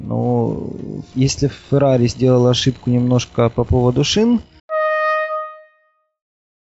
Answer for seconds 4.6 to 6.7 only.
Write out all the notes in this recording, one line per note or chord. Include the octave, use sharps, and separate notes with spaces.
D#5